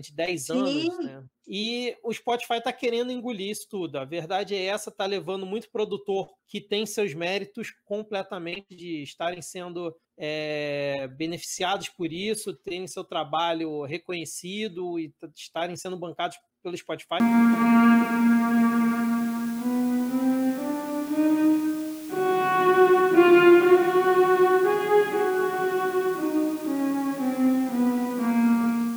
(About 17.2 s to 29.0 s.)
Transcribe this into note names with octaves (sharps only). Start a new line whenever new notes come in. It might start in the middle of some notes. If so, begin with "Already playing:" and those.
Already playing: A#3
A#3
A#3
B3
C4
D4
D#4
F#4
F4
F#4
G#4
F#4
D#4
C#4
C4
B3
A#3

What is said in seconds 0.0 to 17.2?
De 10 anos, né? E o Spotify está querendo engolir isso tudo. A verdade é essa, tá levando muito produtor que tem seus méritos completamente de estarem sendo é, beneficiados por isso, terem seu trabalho reconhecido e estarem sendo bancados pelo Spotify.